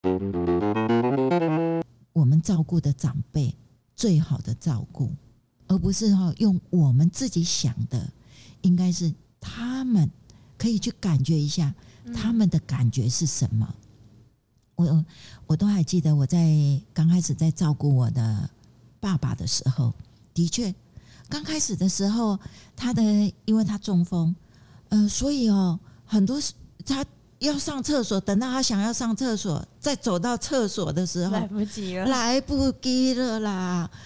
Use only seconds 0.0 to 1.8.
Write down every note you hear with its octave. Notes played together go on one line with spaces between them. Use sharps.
F#2
G2
F2
F2
G#2
A2
A#2
B2
C#3
C3
F3
E3
D#3
E3